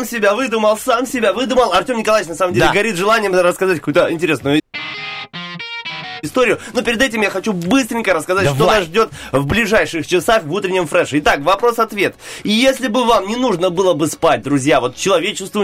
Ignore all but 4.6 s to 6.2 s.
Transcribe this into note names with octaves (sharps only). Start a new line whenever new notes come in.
D#3 D4
C4 G#4
F3
A#4
D#3 E4
A#4 F#5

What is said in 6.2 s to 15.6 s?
историю. Но перед этим я хочу быстренько рассказать, что Давай. нас ждет в ближайших часах в утреннем фреше. Итак, вопрос-ответ. Если бы вам не нужно было бы спать, друзья, вот человечеству